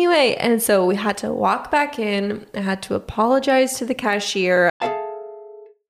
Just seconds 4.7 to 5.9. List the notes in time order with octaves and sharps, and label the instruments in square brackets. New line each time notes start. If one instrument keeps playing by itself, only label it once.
[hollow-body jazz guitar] G#4 A4 C#5 E5 F5 A5